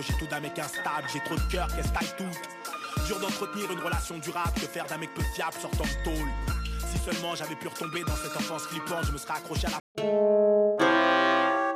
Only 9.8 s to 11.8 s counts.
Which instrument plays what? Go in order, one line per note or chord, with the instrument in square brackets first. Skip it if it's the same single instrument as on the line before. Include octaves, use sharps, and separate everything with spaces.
[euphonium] G#3 [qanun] A3
[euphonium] C3 [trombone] F3 [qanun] E4 C5 [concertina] G4 C#5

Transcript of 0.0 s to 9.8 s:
J'ai tout d'un mec instable, j'ai trop de cœur, qu'est-ce taille tout? Dur d'entretenir une relation durable, que faire d'un mec peu fiable sortant de tôle. Si seulement j'avais pu retomber dans cette enfance flippante, je me serais accroché à la